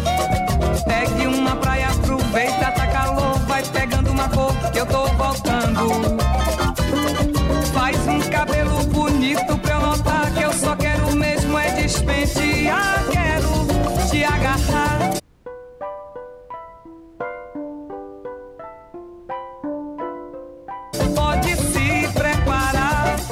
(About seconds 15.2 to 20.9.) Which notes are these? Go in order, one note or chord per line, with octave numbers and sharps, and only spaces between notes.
B4
D5 G5 B5
B4
E5 B5
E4
B4 D5 F5 C6
D4
G4 B4
B4
E5 A5
F4
C5 G5 B5
D4
F4 B4 E5 B5
C5
G5 B5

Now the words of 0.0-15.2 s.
Pegue uma praia, aproveita, tá calor, vai pegando uma cor, que eu tô voltando. Faz um cabelo bonito pra eu notar que eu só quero mesmo é despentear. Quero te agarrar,